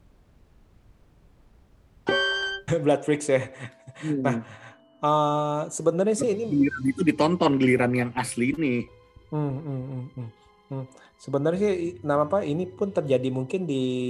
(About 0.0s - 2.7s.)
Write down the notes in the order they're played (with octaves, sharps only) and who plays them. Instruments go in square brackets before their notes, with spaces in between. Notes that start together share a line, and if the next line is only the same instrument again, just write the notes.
[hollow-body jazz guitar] G4 C#5 [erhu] G6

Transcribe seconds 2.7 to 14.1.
Bloodflix ya. Hmm. Nah, uh, sebenarnya sih ini itu ditonton giliran yang asli ini. Hmm, hmm, hmm, hmm. Hmm. Sebenarnya sih nama apa ini pun terjadi mungkin di